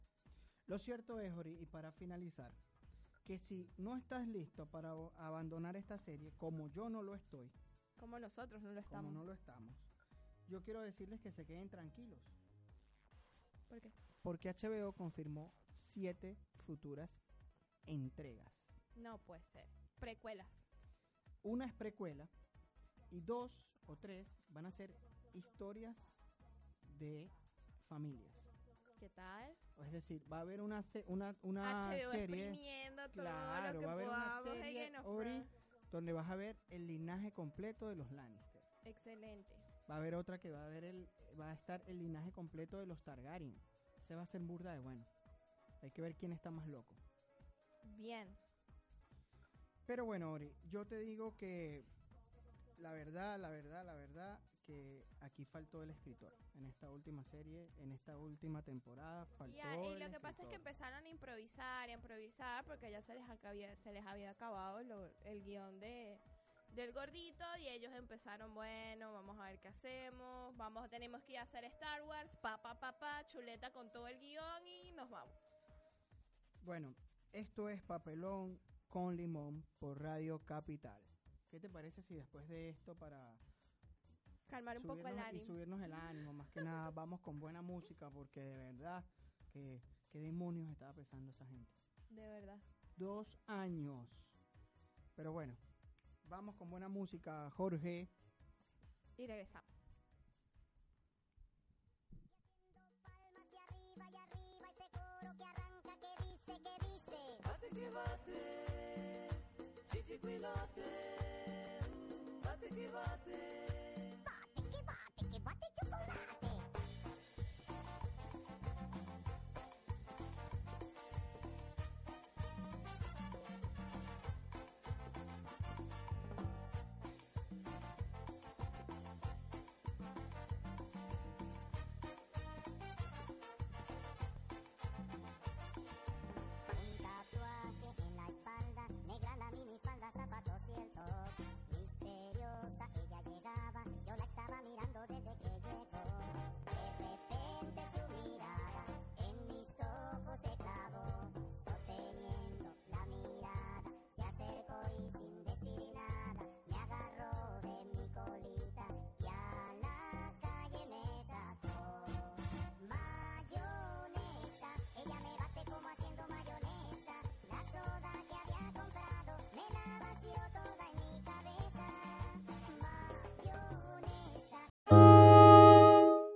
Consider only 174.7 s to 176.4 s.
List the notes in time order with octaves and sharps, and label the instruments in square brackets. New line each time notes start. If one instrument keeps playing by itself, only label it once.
[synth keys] G#2 [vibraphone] E4 G4 [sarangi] G#4 [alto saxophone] D#5